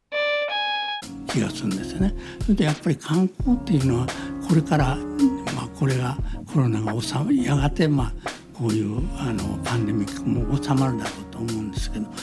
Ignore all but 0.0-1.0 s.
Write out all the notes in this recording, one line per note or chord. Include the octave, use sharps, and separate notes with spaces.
D5
G#5